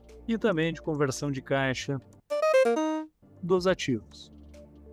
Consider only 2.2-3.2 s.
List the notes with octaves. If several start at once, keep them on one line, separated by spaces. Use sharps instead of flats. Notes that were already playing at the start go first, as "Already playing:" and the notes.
D5
D#5
C5
A#3
D#4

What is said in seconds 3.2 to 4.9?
dos ativos.